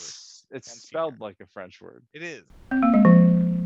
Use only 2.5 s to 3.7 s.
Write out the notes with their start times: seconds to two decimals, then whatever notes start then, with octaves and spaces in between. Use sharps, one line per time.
2.71 C4
2.83 A#3
2.94 G#3
3.05 F3